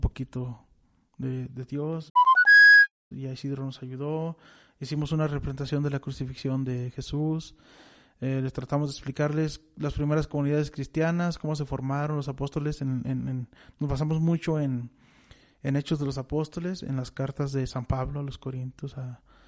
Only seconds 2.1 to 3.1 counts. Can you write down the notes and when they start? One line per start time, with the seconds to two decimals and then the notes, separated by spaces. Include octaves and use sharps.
2.16 B5
2.26 C6
2.36 F#6
2.46 G#6